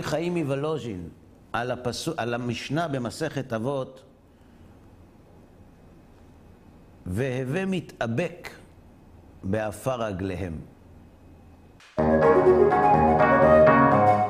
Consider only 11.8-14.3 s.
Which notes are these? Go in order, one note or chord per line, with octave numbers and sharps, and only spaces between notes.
D#2 D#5
C#5
D#3 G#3 C#4 A#4
F#4
D#2 F#4
G#4
D#3 G#3 C#4 F#5
G#5
D#2 G#5
F#5
C#3 A#3 F#4 D#5
C#5
D#2 D#5
C#3 A#3 F#4
G#2 F#5
F#5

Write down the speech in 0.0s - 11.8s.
חיים מוולוז'ין על, הפסו, על המשנה במסכת אבות, והווה מתאבק באפר רגליהם.